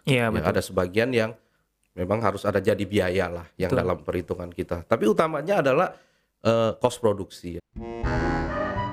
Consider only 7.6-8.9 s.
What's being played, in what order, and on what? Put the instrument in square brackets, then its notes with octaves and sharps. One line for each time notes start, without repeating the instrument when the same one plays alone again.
[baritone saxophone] A#2 [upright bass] A3
[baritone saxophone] E2 [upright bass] A#2 C#3 [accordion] D#5 A5
[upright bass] D1 D#3 [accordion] C#4 F4
[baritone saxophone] G2 [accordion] B3 D5 D#5 [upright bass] D4
[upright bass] A#2 [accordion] B5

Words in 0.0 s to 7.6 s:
Iya, Ya, betul. ada sebagian yang memang harus ada jadi biaya lah yang dalam perhitungan kita. Tapi utamanya adalah eh, cost produksi